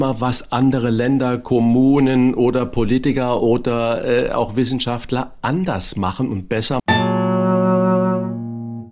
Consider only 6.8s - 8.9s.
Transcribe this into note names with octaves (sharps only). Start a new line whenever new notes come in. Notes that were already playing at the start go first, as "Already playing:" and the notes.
A#2 F#3 G#3 A5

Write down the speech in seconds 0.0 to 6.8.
mal, was andere Länder, Kommunen oder Politiker oder äh, auch Wissenschaftler anders machen und besser